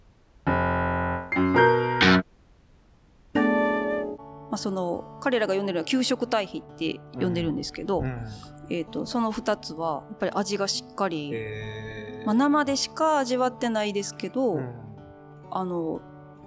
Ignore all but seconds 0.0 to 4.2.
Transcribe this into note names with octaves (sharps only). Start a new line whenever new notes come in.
F1
F#2 C7
B2 A#4 G6
F#2
F#2 A2 A3 B3 D4 G#4 A4 D5